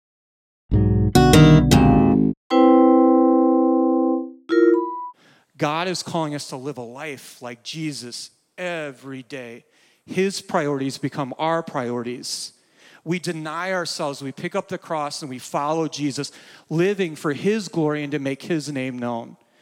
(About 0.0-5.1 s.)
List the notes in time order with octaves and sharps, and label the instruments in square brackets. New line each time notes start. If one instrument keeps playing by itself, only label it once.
[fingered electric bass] B1 G#2 F#3
[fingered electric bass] B1 D3 B3 [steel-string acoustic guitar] F#4
[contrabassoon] G2 [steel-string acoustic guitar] D#3 E4
[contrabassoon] G#1 [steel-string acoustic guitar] D#2 A#2
[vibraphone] C4 E4 B4 C5 G5 C6
E4 F4 A#4
B5